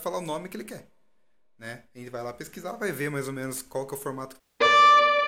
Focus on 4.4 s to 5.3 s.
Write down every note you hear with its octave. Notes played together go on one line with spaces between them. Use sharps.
D5